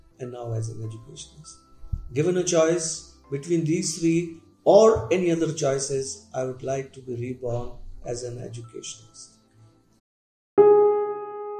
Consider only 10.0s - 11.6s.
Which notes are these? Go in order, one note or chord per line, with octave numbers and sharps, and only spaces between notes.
G#4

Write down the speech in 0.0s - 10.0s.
and now as an educationist. Given a choice between these three or any other choices, I would like to be reborn as an educationist.